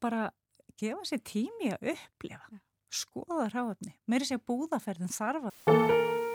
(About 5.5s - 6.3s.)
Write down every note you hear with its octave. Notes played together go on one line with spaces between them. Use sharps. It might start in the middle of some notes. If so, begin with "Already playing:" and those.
E3 A#3 A4
A#4